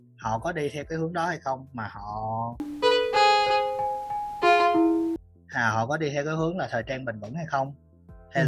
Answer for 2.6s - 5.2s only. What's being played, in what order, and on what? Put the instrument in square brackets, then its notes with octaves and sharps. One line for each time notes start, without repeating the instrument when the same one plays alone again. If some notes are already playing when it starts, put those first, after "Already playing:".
Already playing: [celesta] D4
[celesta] A4 [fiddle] B4
[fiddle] G#4 [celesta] C5
[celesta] C5
G#5
G#5
[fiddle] F4 [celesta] G#4
[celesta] E4